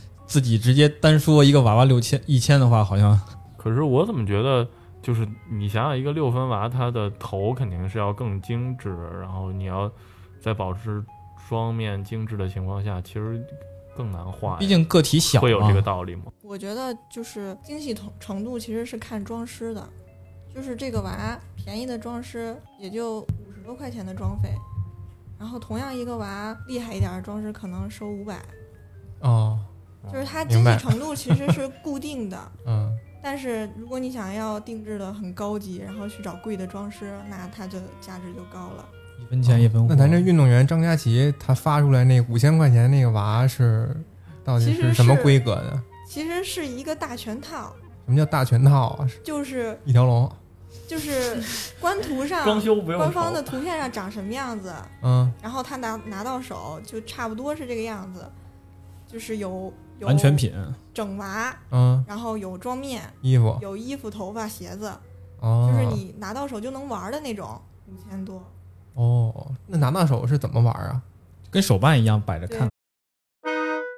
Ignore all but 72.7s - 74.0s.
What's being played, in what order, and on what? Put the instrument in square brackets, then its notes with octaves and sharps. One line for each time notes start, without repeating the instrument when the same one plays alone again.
[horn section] D#4 [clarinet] B4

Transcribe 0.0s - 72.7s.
自己直接单说一个娃娃六千一千的话，好像可是我怎么觉得，就是你想想，一个六分娃，它的头肯定是要更精致，然后你要再保持妆面精致的情况下，其实更难画。毕竟个体小嘛。会有这个道理吗？我觉得就是精细程程度其实是看妆师的，就是这个娃便宜的装饰也就五十多块钱的装费，然后同样一个娃厉害一点的装饰可能收五百，哦，就是它精细程度其实是固定的。嗯， 但是如果你想要定制的很高级，然后去找贵的装饰，那它的价值就高了。一分钱一分货。那咱这运动员张佳琪他发出来那五千块钱那个娃是到底是什么规格的？其实是一个大全套，什么叫大全套啊？就是一条龙？就是官图上 装修不用官方的图片上长什么样子， 嗯，然后他拿拿到手就差不多是这个样子，就是有有完全品，整娃，嗯，然后有妆面，衣服有衣服、头发、鞋子，哦，就是你拿到手就能玩的那种，五千多。哦，那拿到手是怎么玩啊？跟手办一样摆着看，。